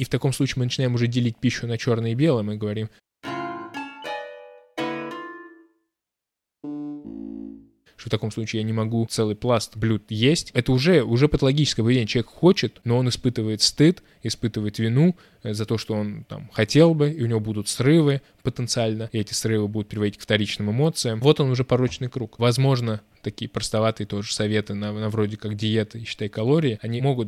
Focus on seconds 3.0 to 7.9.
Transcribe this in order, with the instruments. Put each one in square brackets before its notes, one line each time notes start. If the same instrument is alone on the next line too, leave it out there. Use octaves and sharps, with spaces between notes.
[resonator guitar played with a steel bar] F#2 A2 C#3 F4
C#4 A5
B4 D5 D#5 G#5
D3 A#3 E4 B4 D#5 F#5
F4
[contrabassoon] D3
A1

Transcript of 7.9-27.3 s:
что в таком случае я не могу целый пласт блюд есть. Это уже, уже патологическое поведение. Человек хочет, но он испытывает стыд, испытывает вину э, за то, что он там хотел бы, и у него будут срывы потенциально, и эти срывы будут приводить к вторичным эмоциям. Вот он уже порочный круг. Возможно, такие простоватые тоже советы на, на вроде как диеты и считай калории, они могут